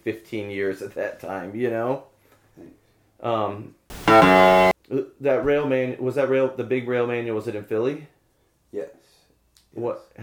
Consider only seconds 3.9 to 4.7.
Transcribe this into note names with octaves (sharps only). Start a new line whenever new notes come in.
A2
F#2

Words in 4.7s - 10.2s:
that rail man was that rail the big rail manual was it in Philly? Yes. What